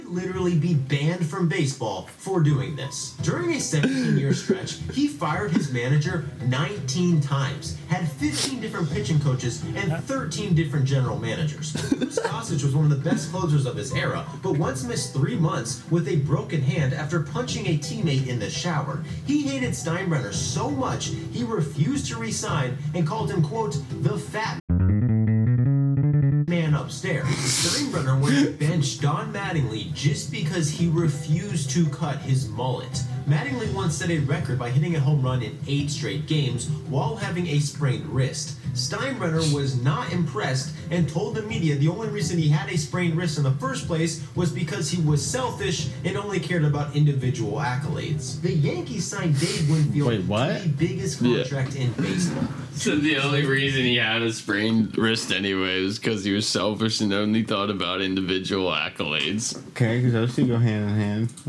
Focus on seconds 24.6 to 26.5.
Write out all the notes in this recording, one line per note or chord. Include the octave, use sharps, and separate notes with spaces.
F2
F#2
G#2
B2
A2
A2
B2
B2
C#3
C#3
D3
D3
C#3
D3